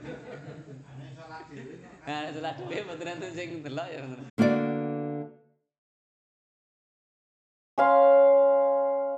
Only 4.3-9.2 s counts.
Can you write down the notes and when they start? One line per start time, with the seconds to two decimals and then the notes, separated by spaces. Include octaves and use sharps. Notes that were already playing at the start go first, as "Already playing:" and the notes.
4.38 D3 A#3 B3 F#4 D5
7.78 C#4 F5 C6